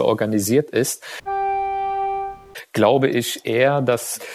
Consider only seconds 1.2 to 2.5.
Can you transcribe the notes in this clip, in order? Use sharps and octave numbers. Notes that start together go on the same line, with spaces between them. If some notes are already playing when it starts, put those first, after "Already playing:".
G4 G5